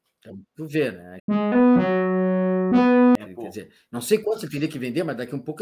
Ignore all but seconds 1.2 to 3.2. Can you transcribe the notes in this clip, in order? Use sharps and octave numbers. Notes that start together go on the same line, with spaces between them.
G#3
B3
F#3
B3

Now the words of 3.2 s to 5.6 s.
É, quer, dizer, não sei quanto ele teria que vender, mas daqui a um pouco